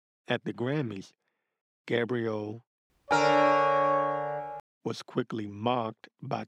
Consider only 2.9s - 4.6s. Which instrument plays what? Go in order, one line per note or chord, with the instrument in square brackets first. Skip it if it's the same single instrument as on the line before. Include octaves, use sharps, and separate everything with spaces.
[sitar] D3 A#4 [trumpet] C#5 [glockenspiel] G#5 F6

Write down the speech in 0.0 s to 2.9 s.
at the Grammys. Gabriel